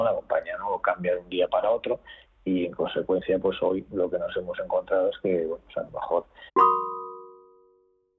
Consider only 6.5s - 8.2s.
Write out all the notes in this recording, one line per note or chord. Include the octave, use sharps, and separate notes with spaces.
F#4 A#4 B5 C#6 D#6